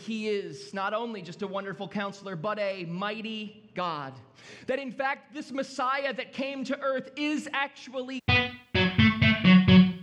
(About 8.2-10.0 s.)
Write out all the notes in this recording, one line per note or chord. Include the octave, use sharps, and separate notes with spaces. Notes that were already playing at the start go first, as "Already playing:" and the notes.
B3
F#3
A3
A3
F#3
F#3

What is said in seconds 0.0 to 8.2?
he is not only just a wonderful counselor, but a mighty God. That in fact, this Messiah that came to earth is actually